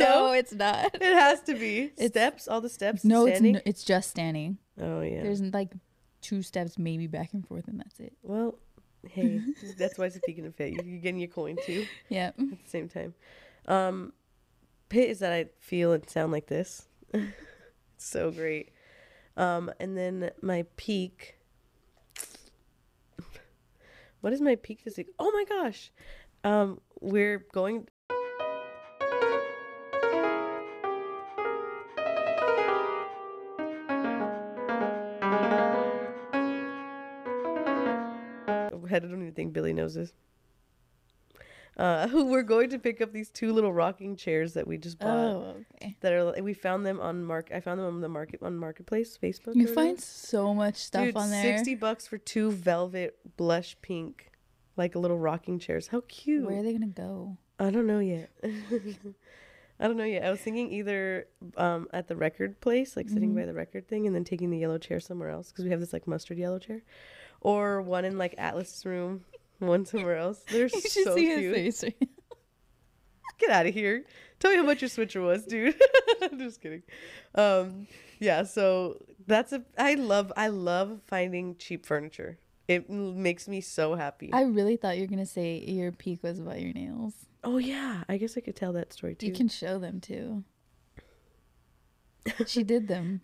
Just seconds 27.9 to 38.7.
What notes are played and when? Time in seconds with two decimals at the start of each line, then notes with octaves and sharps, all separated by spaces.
28.10 B4
28.39 D#5
29.01 C#5
29.12 B4
29.22 A#4
29.32 C#5
29.93 C#5
30.03 A#4
30.12 E4
30.23 G#4
30.84 G4
31.38 G#4
31.45 A#4
31.97 D#5
32.06 E5
32.16 D#5
32.26 E5
32.38 B4 D#5
32.48 A#4
32.57 G#4
32.68 G4
33.59 D#4
33.89 C#4
34.04 A#3
34.20 G#3
34.57 B3
34.69 A#3
34.81 G#3
35.22 G3
35.32 G#3
35.43 A#3
35.51 G#3
35.58 A#3
35.73 B3
36.33 C#4
37.26 B3
37.45 E4
37.56 D#4
37.66 C#4
37.76 B3
37.86 A#3
38.48 G#3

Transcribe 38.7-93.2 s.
I don't even think Billy knows this. Uh, we're going to pick up these two little rocking chairs that we just bought. Oh, okay. That are we found them on mark. I found them on the market on marketplace Facebook. You find so much stuff Dude, on there. sixty bucks for two velvet blush pink, like little rocking chairs. How cute! Where are they gonna go? I don't know yet. I don't know yet. I was thinking either um, at the record place, like sitting Mhm. by the record thing, and then taking the yellow chair somewhere else because we have this like mustard yellow chair, or one in like Atlas's room, one somewhere else. They're You should so see cute. his face. right Get out of here. Tell me how much your switcher was, dude. I'm Just kidding. Um, yeah, so that's a I love I love finding cheap furniture. It makes me so happy. I really thought you were gonna say your peak was about your nails. Oh yeah, I guess I could tell that story too. You can show them too. she did them.